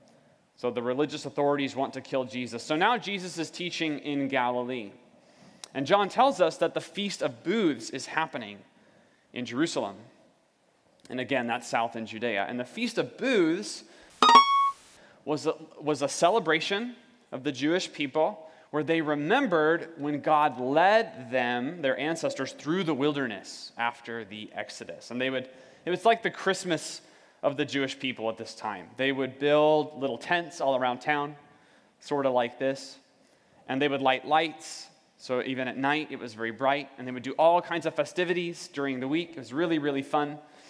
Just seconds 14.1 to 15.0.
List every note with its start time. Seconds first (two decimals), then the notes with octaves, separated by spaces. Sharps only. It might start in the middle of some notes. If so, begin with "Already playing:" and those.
14.22 D#6
14.29 A#5
14.35 C#6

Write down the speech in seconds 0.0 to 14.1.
So the religious authorities want to kill Jesus. So now Jesus is teaching in Galilee. And John tells us that the Feast of Booths is happening in Jerusalem. And again, that's south in Judea. And the Feast of Booths